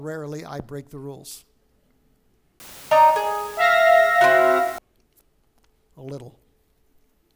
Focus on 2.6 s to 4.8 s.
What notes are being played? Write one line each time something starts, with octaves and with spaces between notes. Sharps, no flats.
D4 D#4 A#5
G#4
E5 F5 A#6
C4 E4 F#4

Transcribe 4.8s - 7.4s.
A little.